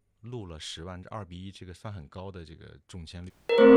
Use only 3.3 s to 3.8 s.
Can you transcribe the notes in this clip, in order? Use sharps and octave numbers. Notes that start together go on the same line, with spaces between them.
A#4
A3 C4 C5